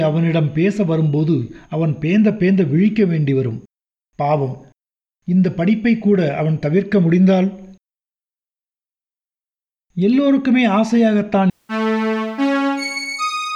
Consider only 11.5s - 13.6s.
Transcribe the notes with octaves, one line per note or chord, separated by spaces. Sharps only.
A3
C#4
C#7
D#6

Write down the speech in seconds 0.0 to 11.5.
அவனிடம் பேச வரும்போது அவன் பேந்த பேந்த விழிக்க வேண்டி வரும். பாவம். இந்த படிப்பை கூட அவன் தவிர்க்க முடிந்தால்? எல்லோருக்குமே ஆசையாகத்தான்